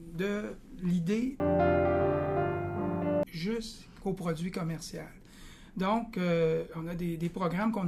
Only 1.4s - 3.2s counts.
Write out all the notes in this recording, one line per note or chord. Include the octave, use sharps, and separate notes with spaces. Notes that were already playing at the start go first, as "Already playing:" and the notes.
Already playing: F1 F2 D3 F3 D4 G4
F1 F4
G4
F2 D3 F3
G4
G1 F4
G2 D3 F3
D4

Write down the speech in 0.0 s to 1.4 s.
de l'idée